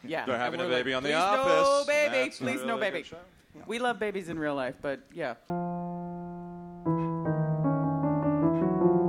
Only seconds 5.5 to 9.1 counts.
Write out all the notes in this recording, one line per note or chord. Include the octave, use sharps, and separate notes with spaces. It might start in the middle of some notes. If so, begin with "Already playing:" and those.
Already playing: F3 F4
E3 E4
D#3 D#4
C#4
C#4
D4
D4
E3 E4
F#3 F#4
F3 F4